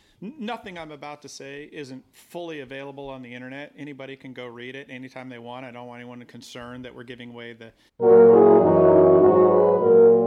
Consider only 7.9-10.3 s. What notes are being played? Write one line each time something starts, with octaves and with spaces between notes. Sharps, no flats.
A#2 F#3 F#4 A#4
E4 G#4
F#2 E3 D#4 F#4
D#4 F#4
G#2 F#3 D#4 F#4
G#4 B4
A#2 F#3 F#4 A#4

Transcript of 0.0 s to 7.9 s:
nothing I'm about to say isn't fully available on the internet. Anybody can go read it anytime they want. I don't want anyone concerned that we're giving away the,